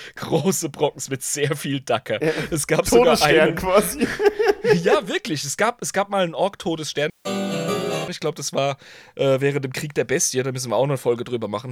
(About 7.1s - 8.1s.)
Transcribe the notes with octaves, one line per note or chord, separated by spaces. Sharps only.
A#2 G3 B3 D4
C#3 E3 D4
A#1 F#3 G#4 E5 D6
D#3 E3 A#3 C4 C#5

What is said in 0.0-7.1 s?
große Brockens mit sehr viel Dacker. Es gab sogar einen. quasi. Ja, wirklich. Es gab, es gab mal einen Ork-Todesstern.